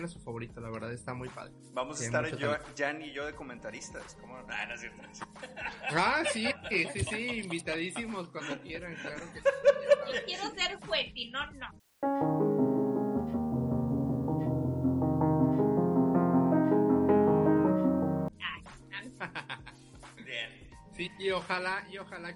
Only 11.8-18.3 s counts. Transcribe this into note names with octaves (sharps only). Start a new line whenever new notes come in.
C#4
D#3
G#3
C3
G#3
G#3
D#2
D#2
F1
D#2
C#3
F1
D#3
F1
F1
F2
D#3
D#3
C3
G#3
F3
C3
F3
C3
D#4
G#3
F2
G#3
D#3
D#4
F#3
F2
D#3